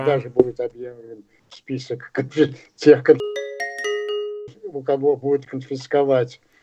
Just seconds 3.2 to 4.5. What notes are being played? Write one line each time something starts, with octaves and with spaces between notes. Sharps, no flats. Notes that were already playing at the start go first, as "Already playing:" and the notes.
Already playing: G#4
C#5 B6
F5 A#6
A#6
G#4 B6
G#4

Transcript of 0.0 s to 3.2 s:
когда же будет объявлен список тех,